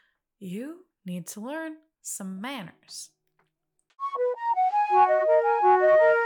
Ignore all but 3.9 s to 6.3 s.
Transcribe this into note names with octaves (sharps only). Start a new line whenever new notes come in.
C#6
B4
A#5
F#5
G#5
F#4
D#5
A#4
G#5
F#4
D#5
A#4